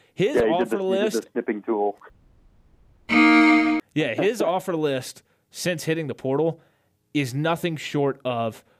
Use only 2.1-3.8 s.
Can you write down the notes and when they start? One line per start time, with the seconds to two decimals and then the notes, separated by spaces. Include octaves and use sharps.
3.09 A#3 D#4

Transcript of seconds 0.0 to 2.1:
His Yeah, offer the, list, snipping tool.